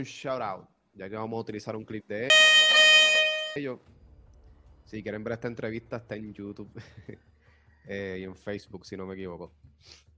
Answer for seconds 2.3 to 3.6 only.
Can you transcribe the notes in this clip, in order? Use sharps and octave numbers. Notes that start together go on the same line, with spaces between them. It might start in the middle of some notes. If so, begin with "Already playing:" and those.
Already playing: D#5
D#5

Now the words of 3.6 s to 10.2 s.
ellos. Si quieren ver esta entrevista, está en YouTube eh, y en Facebook, si no me equivoco.